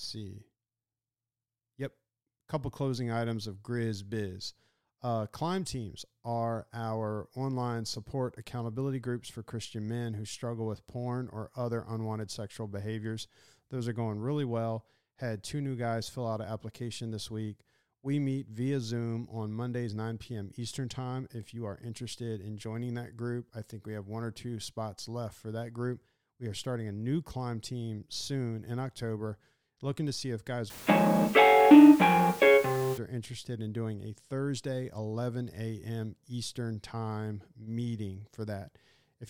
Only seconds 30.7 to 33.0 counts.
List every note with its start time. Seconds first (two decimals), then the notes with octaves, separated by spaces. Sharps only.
30.89 D#2 F3 G#3 C#5 G#5 A5
31.35 G4 A4 C#5 F5 F#5 G#5
31.71 E3 D4 D#4
32.00 F#2 F3 A#4 G5 G#5
32.42 G#4 C#5
32.64 C3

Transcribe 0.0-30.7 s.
see. Yep. Couple closing items of Grizz Biz. Uh, climb teams are our online support accountability groups for Christian men who struggle with porn or other unwanted sexual behaviors. Those are going really well. Had two new guys fill out an application this week. We meet via Zoom on Mondays, 9 p.m. Eastern Time. If you are interested in joining that group, I think we have one or two spots left for that group. We are starting a new climb team soon in October looking to see if guys